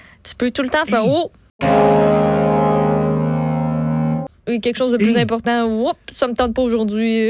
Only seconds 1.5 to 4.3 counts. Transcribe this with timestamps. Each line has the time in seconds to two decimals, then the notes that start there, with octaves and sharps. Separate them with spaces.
1.62 D#2 C#3 G#3 C4